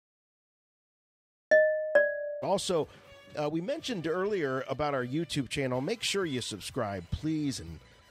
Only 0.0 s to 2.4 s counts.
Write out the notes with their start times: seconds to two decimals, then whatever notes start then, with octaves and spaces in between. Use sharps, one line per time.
1.51 D#5
1.95 D5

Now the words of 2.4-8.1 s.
Also, uh, we mentioned earlier about our YouTube channel. Make sure you subscribe, please, and